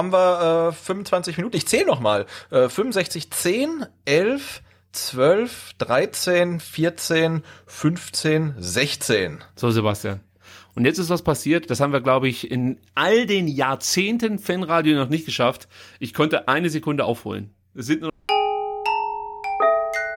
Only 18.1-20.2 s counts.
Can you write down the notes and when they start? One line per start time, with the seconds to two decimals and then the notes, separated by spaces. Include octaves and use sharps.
18.29 G#4 G5 G#5
18.86 A5 A#5
19.44 G5
19.60 A4 E5
19.94 F#6 A#6 C7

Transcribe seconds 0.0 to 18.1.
haben wir äh, 25 Minuten. Ich zähle noch mal. Äh, 65, 10, 11, 12, 13, 14, 15, 16. So, Sebastian. Und jetzt ist was passiert, das haben wir, glaube ich, in all den Jahrzehnten Fanradio noch nicht geschafft. Ich konnte eine Sekunde aufholen. Es sind nur